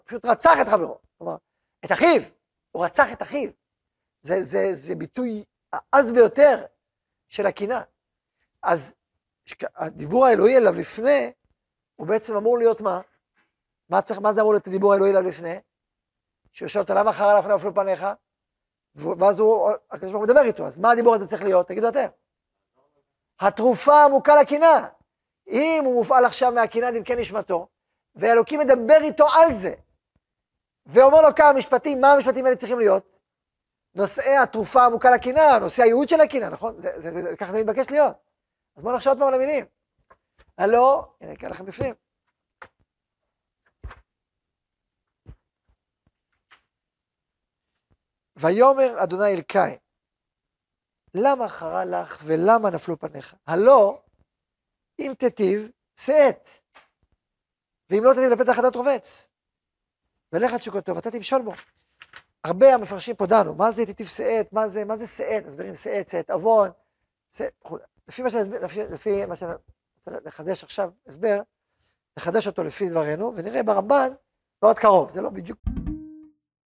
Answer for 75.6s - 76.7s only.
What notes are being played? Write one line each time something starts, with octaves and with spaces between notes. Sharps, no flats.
C4
E3
D#4